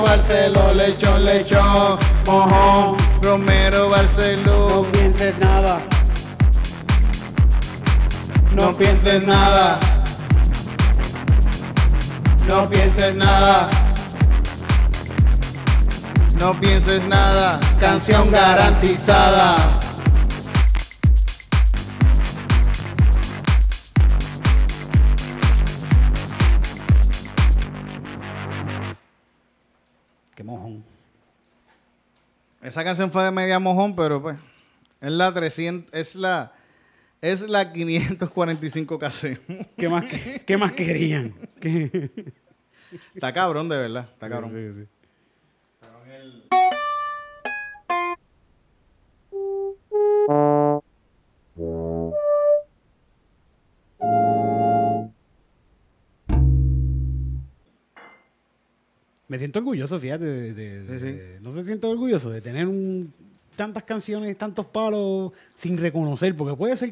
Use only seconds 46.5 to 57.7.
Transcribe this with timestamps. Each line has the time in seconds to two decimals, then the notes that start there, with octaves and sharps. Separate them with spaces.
46.52 F#4
46.71 D5
47.45 G#5
47.90 F4
49.33 G4
49.93 G#4
50.28 D3
51.59 E2
52.13 D5
54.02 A#1 A2 G3 C#4 G#4 F5
56.29 C2 D#4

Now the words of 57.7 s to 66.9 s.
Me siento orgulloso, fíjate. de- de- Sí, sí. de- no se siento orgulloso de tener un- tantas canciones, tantos palos sin reconocer, porque puede ser